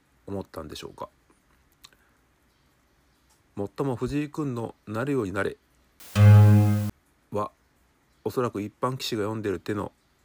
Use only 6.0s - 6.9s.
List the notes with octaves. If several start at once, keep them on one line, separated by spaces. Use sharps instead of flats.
G#2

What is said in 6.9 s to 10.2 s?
はおそらく一般棋士が読んでる手の